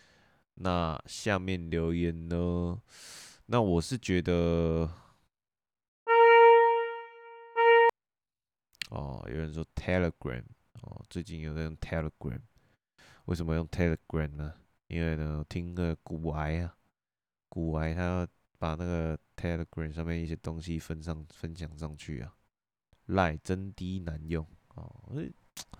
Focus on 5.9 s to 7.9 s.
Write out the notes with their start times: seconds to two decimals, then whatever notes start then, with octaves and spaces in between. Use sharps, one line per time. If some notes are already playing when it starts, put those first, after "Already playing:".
6.08 A#4
7.57 A#4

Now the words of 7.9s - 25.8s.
哦，有人说 Telegram，哦，最近有在用 Telegram，为什么用 Telegram 呢？因为呢，听个古癌啊，古癌他要 把那个 Telegram 上面一些东西分上分享上去啊 赖真低难用哦，我